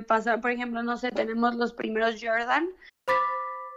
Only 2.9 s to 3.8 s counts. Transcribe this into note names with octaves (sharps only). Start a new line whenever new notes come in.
C5 B5 D6 A6 B6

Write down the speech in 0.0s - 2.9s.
pasan, por ejemplo, no sé, tenemos los primeros Jordan